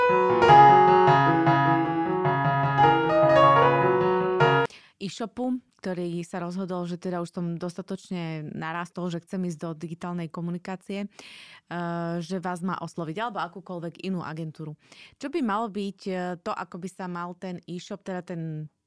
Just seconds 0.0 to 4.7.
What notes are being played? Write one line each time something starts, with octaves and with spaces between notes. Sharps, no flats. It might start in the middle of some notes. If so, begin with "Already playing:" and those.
Already playing: B4
F#3
A#2
A#4
C#3 G#4
F#3
F#3
C#3
E3
C#3
E3
E3
F#3
C#3
C#3
C#3
G#4
E3 A#4
E3
D#5
C#3
D#5
C#5
C#3
A#4
A#2 B4
F#3
F#3
F#3
C#3 A#4